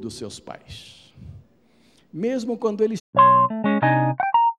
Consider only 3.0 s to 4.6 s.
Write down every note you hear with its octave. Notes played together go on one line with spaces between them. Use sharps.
B1 C#5 C6
A3
G#3 C#4
C3 D4 D#4 D#5 G#5
F#5 G5
A#5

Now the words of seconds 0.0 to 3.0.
dos seus pais. Mesmo quando eles